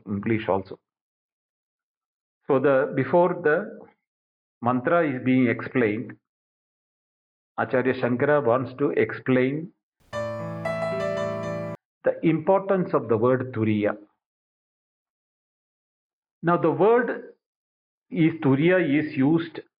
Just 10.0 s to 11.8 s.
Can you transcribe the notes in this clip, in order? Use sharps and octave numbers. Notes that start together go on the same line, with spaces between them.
A2 D5
E3
A2 E5
E5
G3
D5
A2 D5
E3 D5